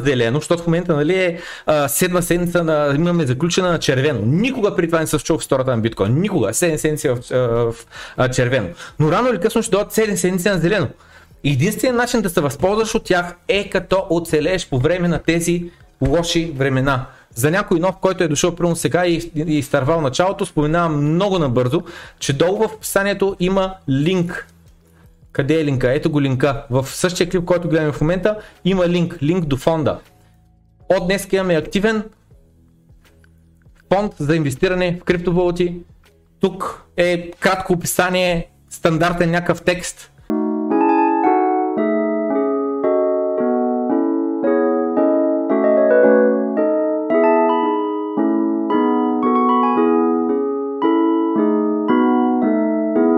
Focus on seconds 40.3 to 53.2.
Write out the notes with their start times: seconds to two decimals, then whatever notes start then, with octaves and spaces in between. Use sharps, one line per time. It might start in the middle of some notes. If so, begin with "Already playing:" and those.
Already playing: A3 D#4 F#4
40.70 C#4 E4 G#4 G#5
40.81 A5
40.89 G#5
40.98 A5
41.08 G#5
41.24 D#4 F#4 A4 F#5
41.77 A3 D#4 G#4 E5
42.30 C#4 G#4
42.84 C#4 F#4 A4 D#5
43.38 B3 F#4 A4
43.90 C#4 E4 A4
44.43 B3 E4 G#4 C#5
44.97 C#4 E4 A4 D#5
45.50 A3 C#4 F#4 A4 E5
45.64 D#5
45.77 C#5
45.91 B4
46.03 A3 C#4 F#4 C#5
46.57 D#4 A4 D#5
47.10 B3 E4 G#4 E5
47.24 A5
47.37 A5
47.49 B5
47.63 D#4 G#4
48.17 A3 C#4 E4 A4
48.70 B3 D#4 G#4 B5
49.23 B3 F#4 A4 C#6
49.35 C#6
49.49 B5
49.63 G#5
49.76 B3 E4 G#4
50.29 C#4 G#4
50.82 C#4 E4 A4 B5
51.35 A3 D#4 G#4
51.88 B3 D#4 F#4 B5
52.42 A3 D#4 A4 E5
52.96 B3 E4 G#4